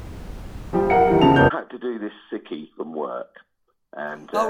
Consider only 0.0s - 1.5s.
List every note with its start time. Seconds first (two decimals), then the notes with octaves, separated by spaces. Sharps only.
0.73 F3 G3 G4
0.90 A#4 F#5 C#7
1.08 D#3 E3 G3
1.21 C#3 F3 A5 F7
1.36 F2 B3 A#4 C#5 G6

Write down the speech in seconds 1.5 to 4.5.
had to do this sickie from work, and Oh,